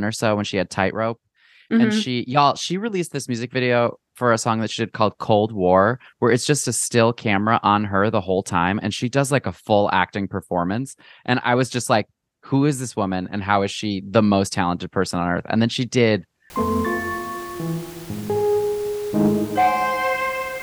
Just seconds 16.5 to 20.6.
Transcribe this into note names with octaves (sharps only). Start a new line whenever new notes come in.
F2 A3 B3 C6
F4 C#6 A6
E3
G#2
G#4
G#2 D#3 G#3 A3 D#4 E4
C5 C#5 F#5 G#5